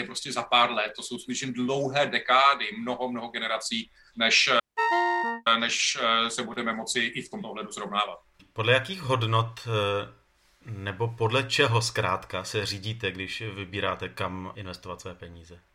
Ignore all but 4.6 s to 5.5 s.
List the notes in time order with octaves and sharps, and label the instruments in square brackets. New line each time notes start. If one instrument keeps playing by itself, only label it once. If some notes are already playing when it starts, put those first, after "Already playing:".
[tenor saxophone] A4 [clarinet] A#5
[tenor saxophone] F4
A#3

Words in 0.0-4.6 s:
prostě za pár let. To jsou skutečně dlouhé dekády, mnoho, mnoho generací, než,